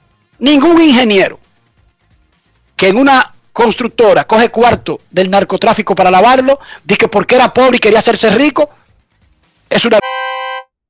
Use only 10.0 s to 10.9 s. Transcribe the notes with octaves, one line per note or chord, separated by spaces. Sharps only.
C5 G5 B5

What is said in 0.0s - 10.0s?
Ningún ingeniero que en una constructora coge cuarto del narcotráfico para lavarlo, dice que porque era pobre y quería hacerse rico, es una